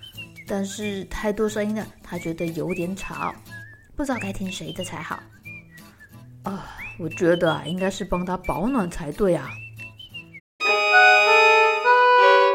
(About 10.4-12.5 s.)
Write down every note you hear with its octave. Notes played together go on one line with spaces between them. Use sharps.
G#3 D#6
F#5
A4
B4
G4 C#5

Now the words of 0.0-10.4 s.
但是太多声音了，他觉得有点吵，不知道该听谁的才好。啊，我觉得啊，应该是帮他保暖才对啊。